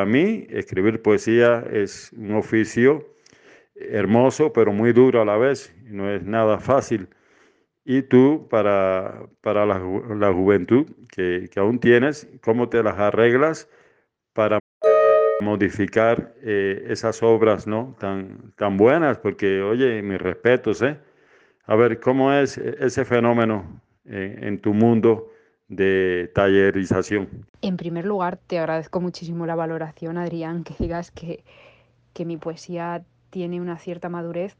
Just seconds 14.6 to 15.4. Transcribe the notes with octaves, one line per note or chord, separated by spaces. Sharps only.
A4 C#5 D#5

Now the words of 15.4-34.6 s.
modificar eh, esas obras ¿no? tan, tan buenas? Porque, oye, mis respetos, ¿eh? A ver, ¿cómo es ese fenómeno eh, en tu mundo de tallerización? En primer lugar, te agradezco muchísimo la valoración, Adrián, que digas que, que mi poesía tiene una cierta madurez,